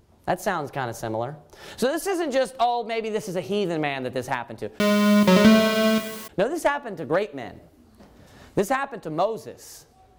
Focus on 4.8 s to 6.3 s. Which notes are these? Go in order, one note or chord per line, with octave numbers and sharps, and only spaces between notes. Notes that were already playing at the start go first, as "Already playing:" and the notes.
Already playing: G#3
F#3
G#3
A3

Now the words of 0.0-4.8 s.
That sounds kind of similar. So this isn't just, oh, maybe this is a heathen man that this happened to.